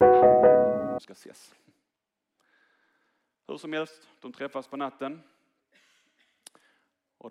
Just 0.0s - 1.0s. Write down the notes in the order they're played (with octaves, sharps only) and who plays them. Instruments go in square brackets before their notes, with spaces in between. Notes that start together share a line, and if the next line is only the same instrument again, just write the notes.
[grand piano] F#4 B4
B4 D#5
B4 D#5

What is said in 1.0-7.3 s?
ska ses. Hur som helst, de träffas på natten och